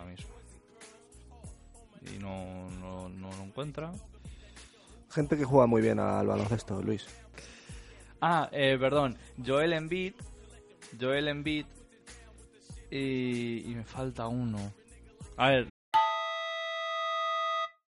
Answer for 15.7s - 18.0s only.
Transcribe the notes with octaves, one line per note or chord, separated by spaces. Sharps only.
E5 A5 D#6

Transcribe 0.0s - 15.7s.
mismo y no, no, no lo encuentra. Gente que juega muy bien al baloncesto, Luis. Ah, eh, perdón, Joel Embiid, Joel Embiid y, y me falta uno. A ver,